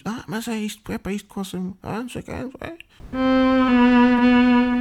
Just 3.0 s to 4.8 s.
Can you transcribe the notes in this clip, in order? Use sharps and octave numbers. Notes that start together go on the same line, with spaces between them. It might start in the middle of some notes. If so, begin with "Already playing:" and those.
C4
B3
B3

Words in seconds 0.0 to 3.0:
Ah, mas é isto, é para isto que você. Ah, não sei o que. É,